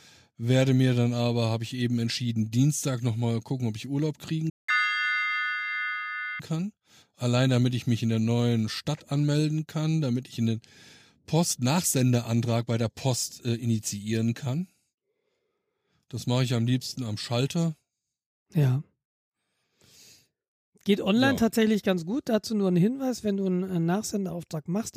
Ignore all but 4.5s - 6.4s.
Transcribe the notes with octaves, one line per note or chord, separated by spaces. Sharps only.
D#6 F#6 G#6 A6 C7